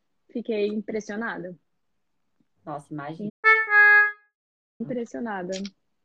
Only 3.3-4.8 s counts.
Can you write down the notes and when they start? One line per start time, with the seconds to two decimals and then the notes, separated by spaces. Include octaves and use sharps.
3.45 A4
3.70 G#4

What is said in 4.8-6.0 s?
Impressionada.